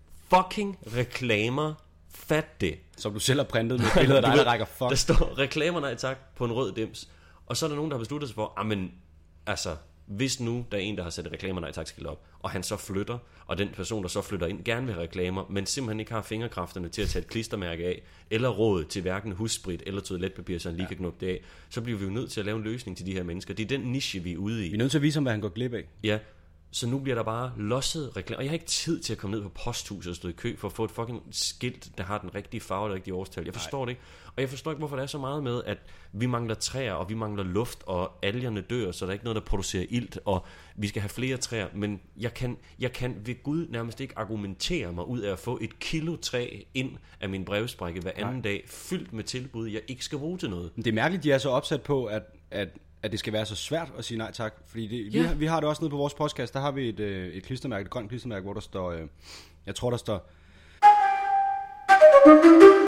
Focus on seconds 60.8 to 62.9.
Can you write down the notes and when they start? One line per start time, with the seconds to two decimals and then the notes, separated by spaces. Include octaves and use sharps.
60.83 G#5
61.00 G5
61.89 G5
62.00 D#5
62.12 C#5
62.25 D#4
62.43 E4
62.60 G4